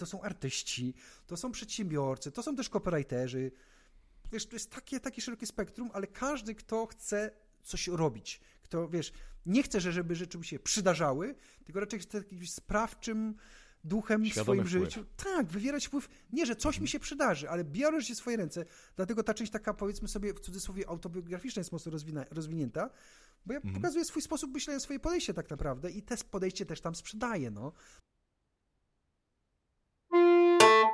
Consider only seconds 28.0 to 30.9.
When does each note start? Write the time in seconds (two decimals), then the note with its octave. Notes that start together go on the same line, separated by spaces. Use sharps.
30.12 F4
30.60 A3